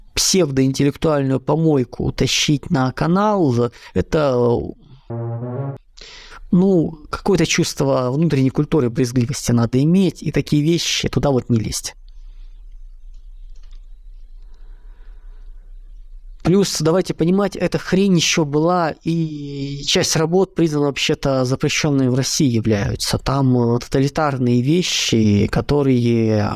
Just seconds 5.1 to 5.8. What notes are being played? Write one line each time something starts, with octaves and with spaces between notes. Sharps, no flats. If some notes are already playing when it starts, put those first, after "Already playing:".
Already playing: A#2
B2
C#3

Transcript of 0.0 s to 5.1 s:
псевдоинтеллектуальную помойку тащить на канал, это